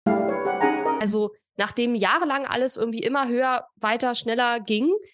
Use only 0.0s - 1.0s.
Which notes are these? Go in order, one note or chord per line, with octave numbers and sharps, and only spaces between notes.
G3 A3 E4 G4 A4 F5
B4 C#5
G4 F#5
C#4 D#4 G#4 F#5 G#5 A#5
A#4 D#5